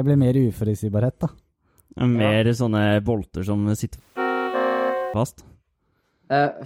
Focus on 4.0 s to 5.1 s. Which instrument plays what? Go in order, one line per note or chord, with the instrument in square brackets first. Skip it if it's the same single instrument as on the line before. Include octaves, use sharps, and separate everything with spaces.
[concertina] C4 A#4 [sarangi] F#4
[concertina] A#3 C4 D5 [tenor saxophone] C5